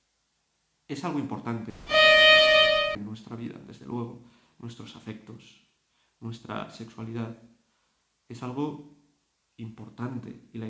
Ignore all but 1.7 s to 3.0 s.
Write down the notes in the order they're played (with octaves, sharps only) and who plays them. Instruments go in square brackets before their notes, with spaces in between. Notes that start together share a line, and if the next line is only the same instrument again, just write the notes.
[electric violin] D5 D#5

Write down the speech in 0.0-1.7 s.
Es algo importante